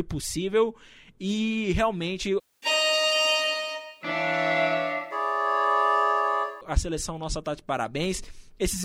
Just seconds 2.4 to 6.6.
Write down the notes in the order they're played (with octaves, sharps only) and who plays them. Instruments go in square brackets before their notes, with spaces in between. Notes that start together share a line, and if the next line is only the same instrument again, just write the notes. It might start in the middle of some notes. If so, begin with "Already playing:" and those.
[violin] D#5 A#5
[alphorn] E3 [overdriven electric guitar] D4 [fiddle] C#5 F5 [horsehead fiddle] E5
[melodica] E4 G#4 C#5 D5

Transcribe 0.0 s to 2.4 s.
possível e realmente